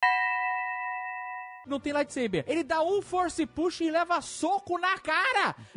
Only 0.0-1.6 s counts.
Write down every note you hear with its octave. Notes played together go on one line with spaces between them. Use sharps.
F#5 B5 A#6 B6 E7